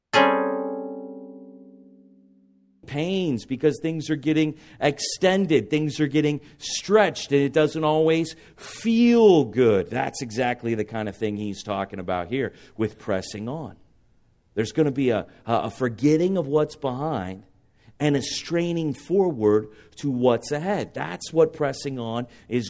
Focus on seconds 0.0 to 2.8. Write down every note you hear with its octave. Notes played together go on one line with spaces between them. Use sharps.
G3 C4 C#4 G#4 A4